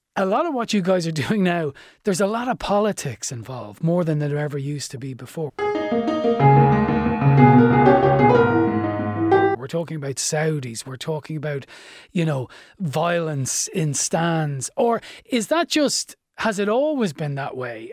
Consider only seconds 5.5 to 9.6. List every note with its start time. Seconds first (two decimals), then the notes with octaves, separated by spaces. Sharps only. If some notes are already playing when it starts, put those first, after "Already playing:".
5.59 G#4
5.75 D#4
5.91 A#3
6.07 D#4
6.24 A#3
6.40 C#3 G#4
6.56 D#2
6.72 G#3
6.88 D#2
7.06 D#2
7.21 C#3
7.37 B2 G#4
7.53 B2
7.58 A#4
7.70 C#2 G#4
7.86 C#4 G4
8.02 C#2 G4
8.19 B2 G#4
8.29 B4
8.34 G#2 A#4
8.50 E3
8.67 G#2
8.84 D#4
8.99 G#2
9.16 E3
9.31 E3 G4